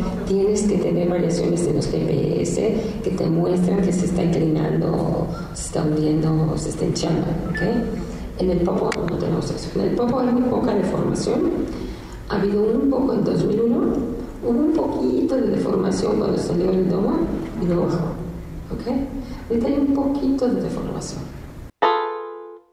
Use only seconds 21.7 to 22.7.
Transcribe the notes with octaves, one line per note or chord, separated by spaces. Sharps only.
F4 G#4 A4 B4